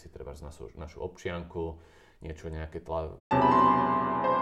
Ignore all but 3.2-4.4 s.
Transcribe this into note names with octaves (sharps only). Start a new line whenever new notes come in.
E1 E2 C3 F#3 A5
B5
C6
B5
C5